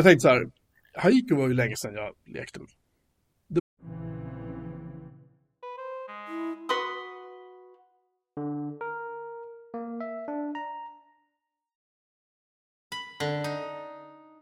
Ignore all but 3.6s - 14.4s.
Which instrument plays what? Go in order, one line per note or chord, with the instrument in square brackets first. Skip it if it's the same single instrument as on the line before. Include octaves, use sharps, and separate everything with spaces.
[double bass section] A#1 C#3 E3 C4
[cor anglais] B4
C5
G#3
[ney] E4
[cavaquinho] F#4 B4 C6 D#6
[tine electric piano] D3
A#4
A#3
E5
D4
A#5
[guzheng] B5
D3
D#4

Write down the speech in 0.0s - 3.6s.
tänkte så här, Haiku var ju länge sedan jag lekte med. Det